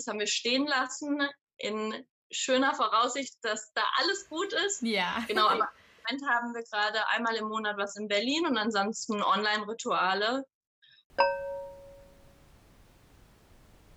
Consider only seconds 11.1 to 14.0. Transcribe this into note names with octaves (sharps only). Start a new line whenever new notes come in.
C#5 A#5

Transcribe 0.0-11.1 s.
Das haben wir stehen lassen in schöner Voraussicht, dass da alles gut ist. Ja. Genau, aber im Moment haben wir gerade einmal im Monat was in Berlin und ansonsten Online-Rituale.